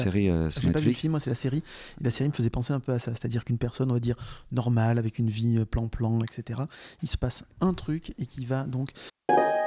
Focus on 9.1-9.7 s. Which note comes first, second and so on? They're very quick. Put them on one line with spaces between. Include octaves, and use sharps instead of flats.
G#5 G5 D#5